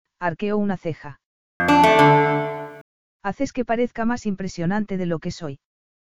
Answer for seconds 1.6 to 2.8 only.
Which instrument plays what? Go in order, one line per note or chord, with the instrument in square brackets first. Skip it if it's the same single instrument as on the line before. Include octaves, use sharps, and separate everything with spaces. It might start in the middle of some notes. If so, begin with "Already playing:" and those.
Already playing: [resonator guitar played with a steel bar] F2
D4
A3
D3